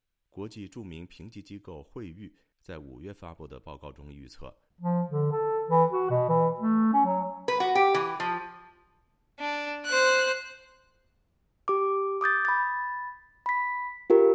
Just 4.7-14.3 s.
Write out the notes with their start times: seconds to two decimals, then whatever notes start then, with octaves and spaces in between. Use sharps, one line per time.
4.81 F3
5.09 D3
5.32 A4
5.70 E3
5.91 F#4
6.10 B2
6.29 E3
6.60 A3
6.93 C#4
7.05 F#3
7.48 B4
7.60 F#4
7.75 G4
7.94 E3
8.20 F3
9.40 D4
9.86 C5 F#6
11.68 G4 D6
12.21 D6 D#6 G6 A6
12.45 B5 A6
13.46 B5 B6
14.10 F4 G4 A#4